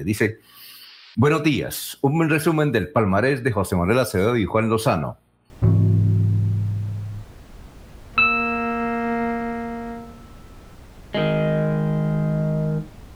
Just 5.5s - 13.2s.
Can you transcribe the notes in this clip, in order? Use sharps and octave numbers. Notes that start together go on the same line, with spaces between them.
G#2 C3 E3 F#3
A#3 E6
D#3 G#3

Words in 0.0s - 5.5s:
Dice, buenos días. Un resumen del palmarés de José Manuel Acevedo y Juan Lozano.